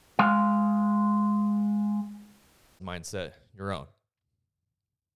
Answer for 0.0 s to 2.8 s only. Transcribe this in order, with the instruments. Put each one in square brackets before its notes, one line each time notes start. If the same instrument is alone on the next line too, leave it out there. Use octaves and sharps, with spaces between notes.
[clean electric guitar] G#3 F5